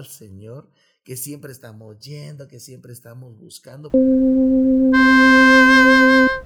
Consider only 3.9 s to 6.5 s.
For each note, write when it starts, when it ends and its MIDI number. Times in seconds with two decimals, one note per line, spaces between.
3.94 6.27 60
4.94 6.37 72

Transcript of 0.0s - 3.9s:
Señor, que siempre estamos yendo, que siempre estamos buscando,